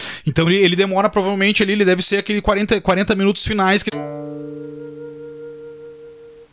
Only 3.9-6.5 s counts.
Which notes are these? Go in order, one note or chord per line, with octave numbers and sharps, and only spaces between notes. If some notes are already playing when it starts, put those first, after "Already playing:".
D3 A#4